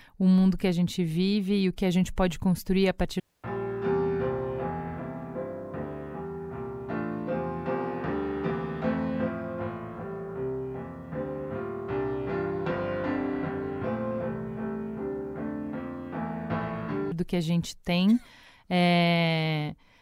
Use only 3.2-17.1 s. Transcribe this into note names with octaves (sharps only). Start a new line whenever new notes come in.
A#1 A#2 G3
E2 C3 G3 A#3
C2 A#2 G3 C4
F1 E2 E3
E2 C3 G3 A#3 E4
G2 F3 C4 E4
D2 D3 G3 C4 E4
E2 E3 G3
C2 A#2 G3 A#3
A2 E3 A3 D4 F4
E2 C3 F3 C4
E1 E2 C3 F3
D2 D3 G3
D2 C3 E3 A#3
F2 E3 A3 C4
A2 F3 C4 E4
A#1 A2 E3 A#3 F4
A#1 A2 E3 G3
C2 C3 G3
F2 E3 A#3
D2 D3 G3 C4
A2 G3 A#3 F4
C2 A#2 G3 A#3 D4
G2 E3 G3 D4 F4
G1 G2 F3 C4
F1 F2 C3 G3 D4
G1 F2 D3 G3
A#1 A#2 F3 A3 C4
C2 C3 E3 A3
C2 C3 E3 A3
D2 C3 G3 D4
F2 D3 A3 D4
F2 D3 F3 A#3
E1 E2 E3 A3 E4
A#1 A2 E3 A3 E4
D3 G3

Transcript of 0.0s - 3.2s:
o mundo que a gente vive e o que a gente pode construir a partir